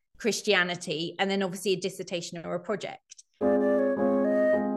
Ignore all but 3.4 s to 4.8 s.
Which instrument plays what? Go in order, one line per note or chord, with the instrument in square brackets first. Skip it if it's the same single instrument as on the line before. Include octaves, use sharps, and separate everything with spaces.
[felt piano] G#3 C4 F4 G#4 [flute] D5
[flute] D5
C#5
[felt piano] G#3 C4 F4 G#4 [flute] C#5
[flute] D#5
[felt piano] G#3 C4 F4 G#4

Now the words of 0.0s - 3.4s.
Christianity, and then obviously a dissertation or a project.